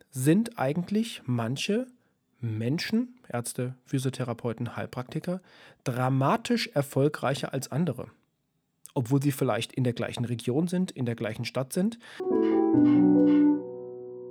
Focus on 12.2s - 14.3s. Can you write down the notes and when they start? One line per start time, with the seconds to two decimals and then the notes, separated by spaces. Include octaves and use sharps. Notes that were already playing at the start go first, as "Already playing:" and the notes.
Already playing: F#4
12.30 A3 E4
12.51 G4
12.73 B2 D4
12.95 F#3
13.15 B4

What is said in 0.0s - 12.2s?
sind eigentlich manche Menschen, Ärzte, Physiotherapeuten, Heilpraktiker, dramatisch erfolgreicher als andere. obwohl sie vielleicht in der gleichen Region sind, in der gleichen Stadt sind.